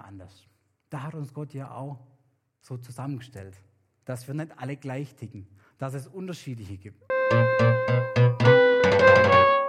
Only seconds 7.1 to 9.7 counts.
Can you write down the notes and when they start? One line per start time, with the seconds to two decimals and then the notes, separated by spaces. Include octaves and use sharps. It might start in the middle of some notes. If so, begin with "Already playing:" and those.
Already playing: C5
7.31 A#2
7.59 A#2
7.88 B2
8.16 B2
8.40 B2
8.44 C3 B4
8.84 F#2
8.92 G2
8.99 F#2 C5
9.07 G2
9.16 F#2
9.24 G2
9.30 F#2 C#5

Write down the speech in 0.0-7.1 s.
anders. Da hat uns Gott ja auch so zusammengestellt, dass wir nicht alle gleich ticken, dass es unterschiedliche gibt,